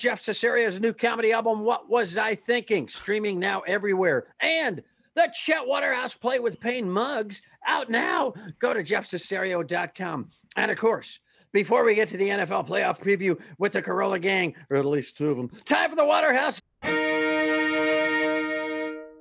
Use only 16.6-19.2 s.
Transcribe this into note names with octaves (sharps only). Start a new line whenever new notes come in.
D#4 A#4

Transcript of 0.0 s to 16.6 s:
Jeff Cesario's new comedy album, What Was I Thinking? Streaming now everywhere. And the Chet Waterhouse Play with Pain mugs out now. Go to jeffcesario.com. And of course, before we get to the NFL playoff preview with the Carolla gang, or at least two of them, time for the Waterhouse